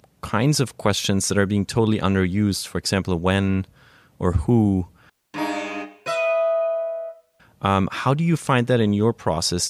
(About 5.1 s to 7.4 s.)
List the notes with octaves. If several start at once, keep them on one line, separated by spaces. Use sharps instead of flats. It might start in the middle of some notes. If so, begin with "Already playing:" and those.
G2 G#3 D#4
B4 D#5 E5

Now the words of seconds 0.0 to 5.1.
kinds of questions that are being totally underused. For example, when or who.